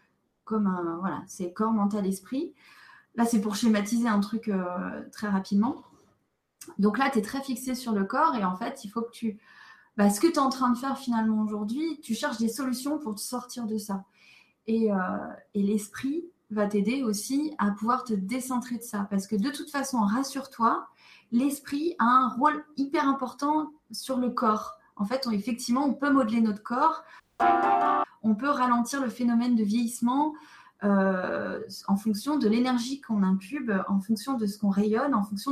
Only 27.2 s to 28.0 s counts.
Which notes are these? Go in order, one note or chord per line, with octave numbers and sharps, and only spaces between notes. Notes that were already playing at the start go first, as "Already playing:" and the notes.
A#3 C4 E4 F4
G3 C4 A5
D4 F#4